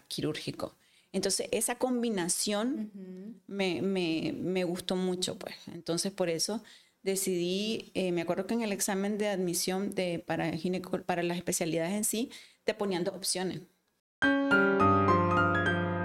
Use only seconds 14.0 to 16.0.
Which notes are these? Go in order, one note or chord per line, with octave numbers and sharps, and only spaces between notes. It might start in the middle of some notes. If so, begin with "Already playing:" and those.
C#4 G6
G3 F6
G2 D#6
F3 C6
D#6
G2 F6
G#6
F3 G6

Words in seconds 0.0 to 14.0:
quirúrgico. Entonces, esa combinación me, me, me, gustó mucho, pues. Entonces, por eso decidí, eh, me acuerdo que en el examen de admisión de, para, para las especialidades en sí, te ponían dos opciones.